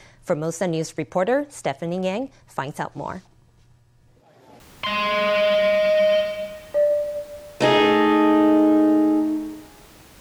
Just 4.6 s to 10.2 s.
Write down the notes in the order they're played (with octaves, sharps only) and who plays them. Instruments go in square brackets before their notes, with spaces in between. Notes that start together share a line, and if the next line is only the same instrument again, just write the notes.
[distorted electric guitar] D#5 C6
[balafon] D5
[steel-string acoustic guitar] A3 D#4 G#4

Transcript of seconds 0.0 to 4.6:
Formosa News reporter Stephanie Yang finds out more.